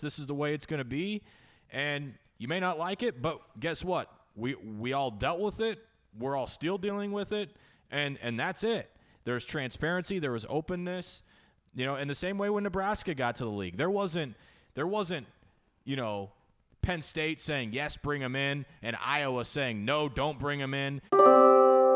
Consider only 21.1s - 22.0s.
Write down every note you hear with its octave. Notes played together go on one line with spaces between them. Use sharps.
G4
D5
C4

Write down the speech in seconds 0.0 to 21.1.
This is the way it's going to be." And you may not like it, but guess what? We we all dealt with it. We're all still dealing with it, and and that's it. There's transparency. There was openness. You know, in the same way when Nebraska got to the league, there wasn't there wasn't you know Penn State saying, yes, bring him in, and Iowa saying, no, don't bring him in.